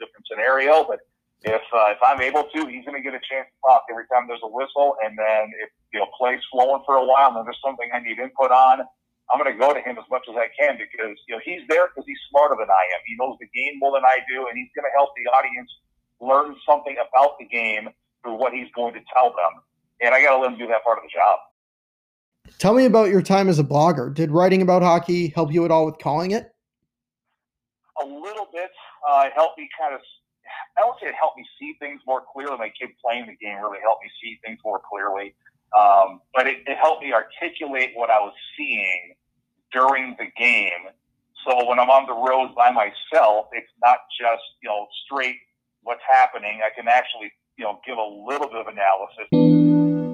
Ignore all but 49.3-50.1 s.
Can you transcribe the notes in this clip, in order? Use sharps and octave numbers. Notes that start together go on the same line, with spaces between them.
E3 B3 D4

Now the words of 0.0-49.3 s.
different scenario. But if uh, if I'm able to, he's going to get a chance to talk every time there's a whistle. And then if you know plays flowing for a while, and then there's something I need input on, I'm going to go to him as much as I can because you know he's there because he's smarter than I am. He knows the game more than I do, and he's going to help the audience learn something about the game through what he's going to tell them. And I got to let him do that part of the job. Tell me about your time as a blogger. Did writing about hockey help you at all with calling it? A little bit. Uh, it helped me kind of. I don't say it helped me see things more clearly. My kid playing the game really helped me see things more clearly. Um, but it, it helped me articulate what I was seeing during the game. So when I'm on the road by myself, it's not just you know straight what's happening. I can actually, you know, give a little bit of analysis.